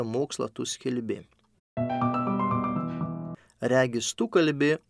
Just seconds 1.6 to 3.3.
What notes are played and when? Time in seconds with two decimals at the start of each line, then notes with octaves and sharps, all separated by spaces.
1.77 B2 E5
1.90 G5
2.01 B2 D6
2.14 E6
2.27 G3 D6
2.39 C6
2.51 B2 D6
2.64 D6
2.76 E3 E6
3.01 E3 D6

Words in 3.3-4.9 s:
Regis tu kalbi